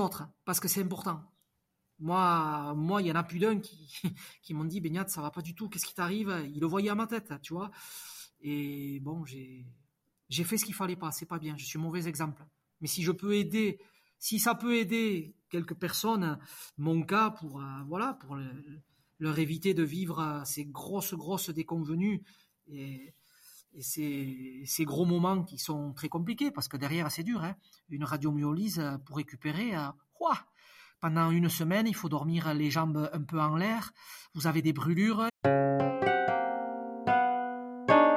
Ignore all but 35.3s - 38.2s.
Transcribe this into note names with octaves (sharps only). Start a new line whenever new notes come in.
C#3
C4
G4 F#5
A#3
B3 F5 F#5
D4 D#4 G#4 C#5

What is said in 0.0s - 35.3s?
autres, parce que c'est important. Moi, moi, il y en a plus d'un qui, qui m'ont dit, baignade, ça va pas du tout, qu'est-ce qui t'arrive? Il le voyait à ma tête, tu vois. Et bon, j'ai, fait ce qu'il fallait pas, c'est pas bien, je suis mauvais exemple. Mais si je peux aider, si ça peut aider quelques personnes, mon cas pour, euh, voilà, pour leur éviter de vivre ces grosses, grosses déconvenues et, ces, gros moments qui sont très compliqués parce que derrière c'est dur. Hein. Une radiomyolyse pour récupérer, euh, pendant une semaine, il faut dormir les jambes un peu en l'air. Vous avez des brûlures,